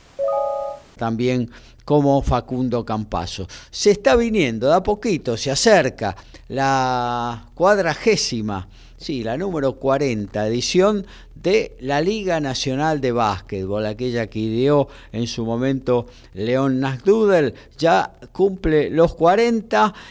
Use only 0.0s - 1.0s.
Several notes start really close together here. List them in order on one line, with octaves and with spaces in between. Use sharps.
C#5 E5 D#6 G#5 D5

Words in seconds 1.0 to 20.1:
también como Facundo Campaso. Se está viniendo, de a poquito, se acerca la cuadragésima Sí, la número 40, edición de la Liga Nacional de Básquetbol, aquella que ideó en su momento León Nasdudel, ya cumple los 40